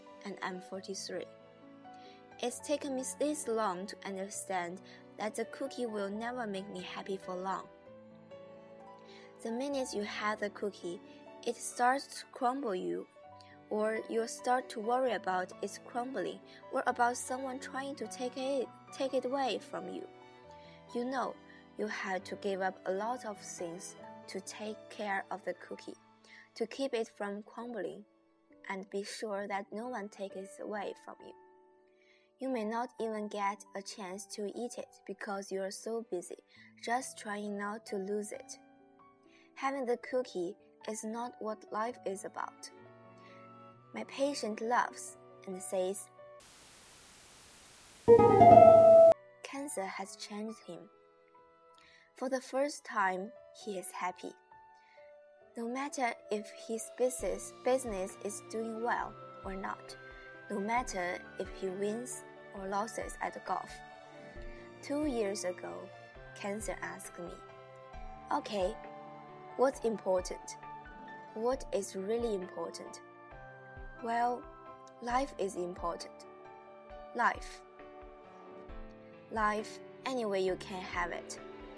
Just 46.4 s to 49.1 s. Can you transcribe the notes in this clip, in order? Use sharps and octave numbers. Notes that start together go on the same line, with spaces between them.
A#4
G#4
G4
F5
E5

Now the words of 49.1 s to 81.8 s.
cancer has changed him. For the first time, he is happy. No matter if his business, business is doing well or not, no matter if he wins or loses at golf. Two years ago, cancer asked me, Okay, what's important? What is really important? Well, life is important. Life. Life any way you can have it.